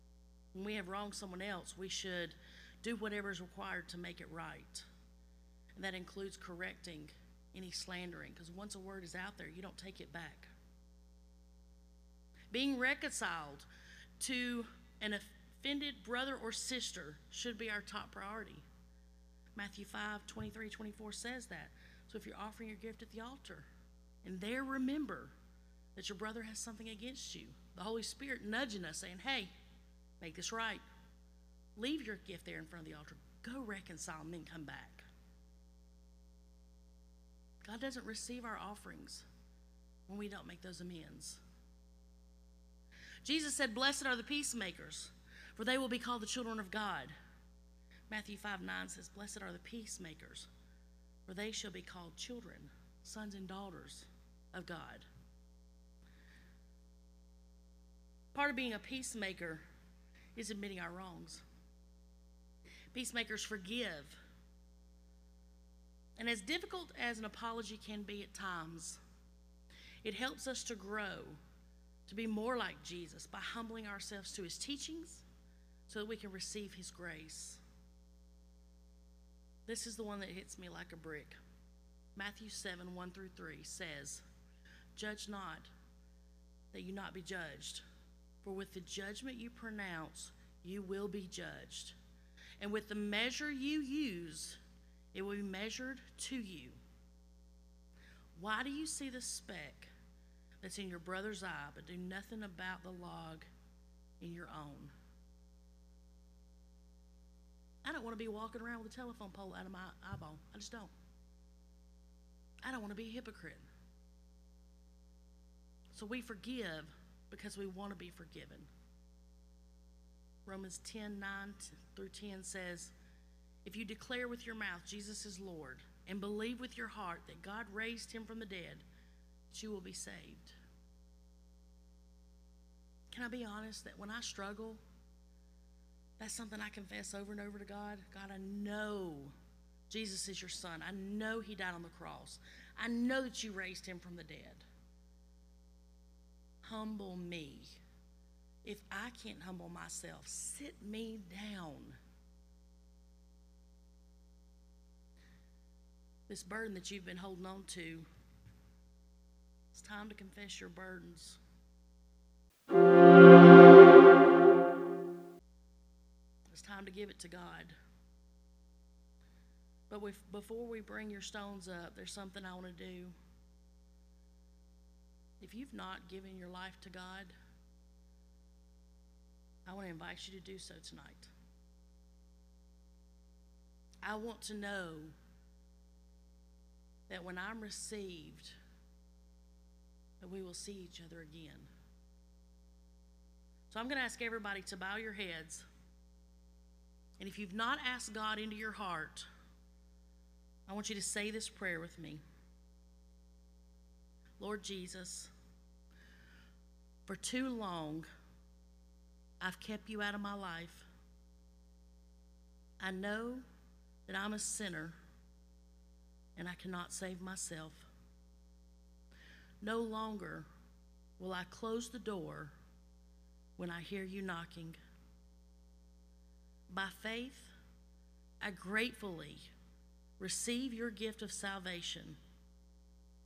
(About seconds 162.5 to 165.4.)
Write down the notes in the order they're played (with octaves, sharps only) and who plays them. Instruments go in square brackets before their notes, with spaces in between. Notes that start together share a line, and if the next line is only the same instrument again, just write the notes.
[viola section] F3 C#4 F4 G4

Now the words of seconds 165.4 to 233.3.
It's time to give it to God. But before we bring your stones up, there's something I want to do. If you've not given your life to God, I want to invite you to do so tonight. I want to know that when I'm received, that we will see each other again. So I'm going to ask everybody to bow your heads. And if you've not asked God into your heart, I want you to say this prayer with me. Lord Jesus, for too long, I've kept you out of my life. I know that I'm a sinner and I cannot save myself. No longer will I close the door when I hear you knocking. By faith, I gratefully receive your gift of salvation.